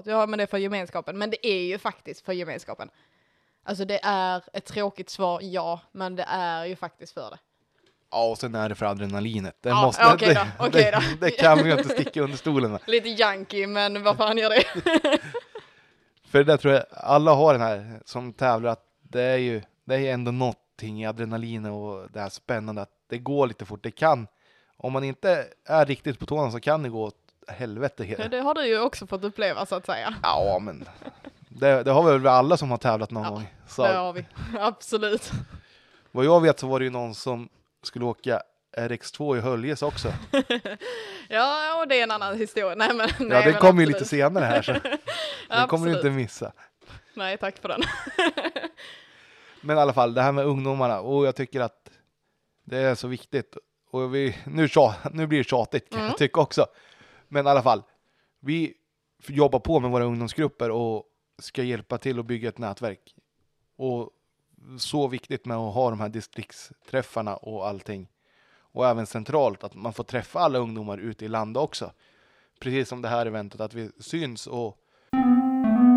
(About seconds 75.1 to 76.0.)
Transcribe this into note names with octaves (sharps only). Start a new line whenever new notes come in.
C4
B3
C4
A3
B3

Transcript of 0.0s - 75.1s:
Ja, men det är för gemenskapen. Men det är ju faktiskt för gemenskapen. Alltså det är ett tråkigt svar, ja, men det är ju faktiskt för det. Ja, och sen är det för adrenalinet. Det, ja, måste, okay det, då, okay det, det kan vi ju inte sticka under stolen med. Lite junkie, men vad fan gör det? för det tror jag alla har den här som tävlar, att det är ju det är ändå någonting i adrenalinet och det här spännande, att det går lite fort. Det kan om man inte är riktigt på tårna så kan det gå åt helvete. Ja, det har du ju också fått uppleva så att säga. Ja, men det, det har väl alla som har tävlat någon ja, gång. Så. Det har vi, absolut. Vad jag vet så var det ju någon som skulle åka RX2 i Höljes också. ja, och det är en annan historia. Nej, men, ja, nej, den kommer ju lite senare här så den kommer du inte missa. Nej, tack för den. men i alla fall, det här med ungdomarna och jag tycker att det är så viktigt och vi, nu, nu blir det tjatigt kan mm. jag tycka också. Men i alla fall, vi jobbar på med våra ungdomsgrupper och ska hjälpa till att bygga ett nätverk. Och så viktigt med att ha de här distriktsträffarna och allting. Och även centralt, att man får träffa alla ungdomar ute i landet också. Precis som det här eventet, att vi syns och,